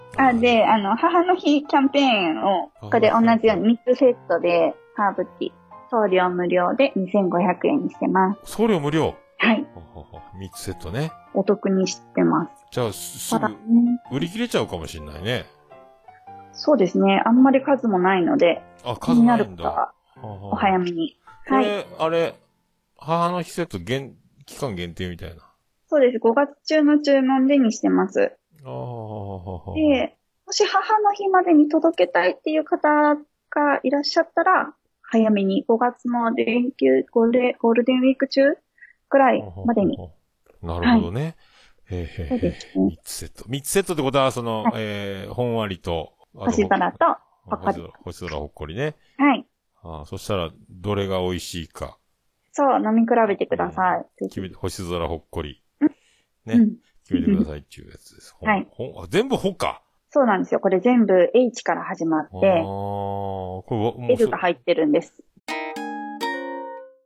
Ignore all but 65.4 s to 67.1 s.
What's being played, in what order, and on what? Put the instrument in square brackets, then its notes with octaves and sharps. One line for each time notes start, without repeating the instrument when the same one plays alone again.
[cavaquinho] D#4 E4 [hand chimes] A#4 G5
[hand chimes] A3 D4 [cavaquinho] G#5
[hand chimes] C#4 F4 C#5 [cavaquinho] A#4 A#5
[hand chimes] C5